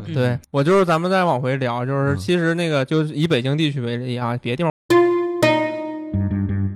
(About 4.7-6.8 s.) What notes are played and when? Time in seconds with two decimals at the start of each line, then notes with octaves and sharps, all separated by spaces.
4.90 F4
5.43 D#4
6.14 G2
6.31 G2
6.49 G2